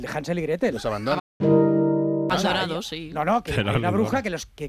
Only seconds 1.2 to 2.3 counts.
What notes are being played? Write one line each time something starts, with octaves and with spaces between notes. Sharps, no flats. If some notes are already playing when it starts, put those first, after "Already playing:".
D3 G3 E4 A#4 D#5